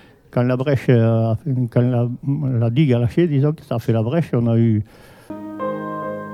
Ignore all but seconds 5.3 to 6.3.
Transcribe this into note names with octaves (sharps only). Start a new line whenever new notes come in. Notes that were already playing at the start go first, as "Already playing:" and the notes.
Already playing: G#2 D#4 D#5
D#3 G#3 D#4 C5
G#2 C5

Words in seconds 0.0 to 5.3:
quand la brèche, quand la, la digue a lâché, disons que ça a fait la brèche, on a eu,